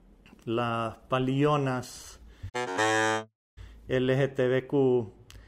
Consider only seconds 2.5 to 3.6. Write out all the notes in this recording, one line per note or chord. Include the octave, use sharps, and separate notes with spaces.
B2
F#2
A2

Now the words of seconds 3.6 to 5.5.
LGTBQ